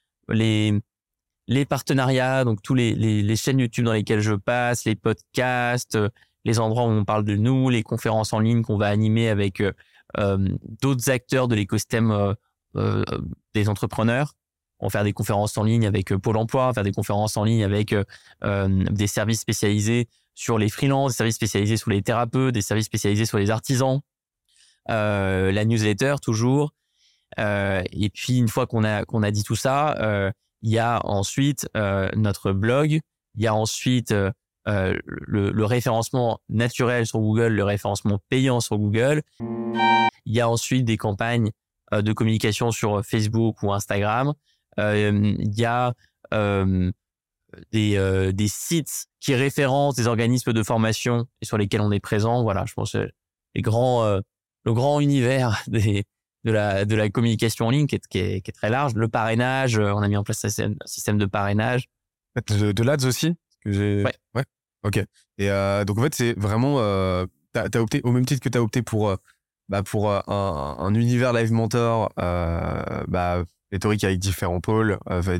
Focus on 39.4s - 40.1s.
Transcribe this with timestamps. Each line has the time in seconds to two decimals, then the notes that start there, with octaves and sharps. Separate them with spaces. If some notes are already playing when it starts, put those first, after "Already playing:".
Already playing: A#2 A3
39.75 G5 A#5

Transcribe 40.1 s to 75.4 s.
Il y a ensuite des campagnes euh, de communication sur Facebook ou Instagram. Euh, il y a des, des sites qui référencent des organismes de formation et sur lesquels on est présent. Voilà, je pense les grands, le grand univers des, de la de la communication en ligne qui est, qui est, qui est très large. Le parrainage, on a mis en place un système de parrainage. De, de l'ADS aussi que j'ai... Ouais. ouais. Ok. Et euh, donc en fait, c'est vraiment, euh, t'as as opté au même titre que t'as opté pour, euh, bah, pour euh, un, un, univers live mentor, euh, bah, rhétorique avec différents pôles, euh,